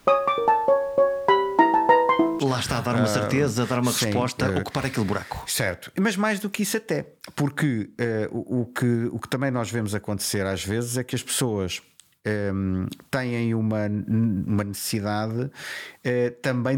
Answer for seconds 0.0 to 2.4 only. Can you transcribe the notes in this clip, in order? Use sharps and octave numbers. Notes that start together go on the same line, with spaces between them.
C#5 D#6
D6
A#4
A5
C#5
C#5
G4 B5
E4 A#5
A5
B4 A#5
C6
E4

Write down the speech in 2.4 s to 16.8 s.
Lá está a dar uma certeza, a dar uma sim, resposta, ocupar aquele buraco. Certo, mas mais do que isso até, porque o, o, que, o que também nós vemos acontecer às vezes é que as pessoas um, têm uma, uma necessidade uh, também